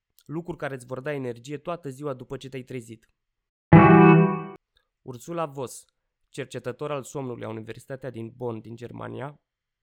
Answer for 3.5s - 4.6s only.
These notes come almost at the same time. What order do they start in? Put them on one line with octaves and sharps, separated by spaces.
E3 G3 F#4